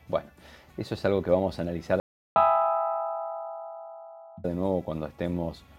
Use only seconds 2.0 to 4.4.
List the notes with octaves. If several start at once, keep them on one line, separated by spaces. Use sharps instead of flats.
E5 G5 G#5 B5 D#6 E6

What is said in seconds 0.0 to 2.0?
Bueno, eso es algo que vamos a analizar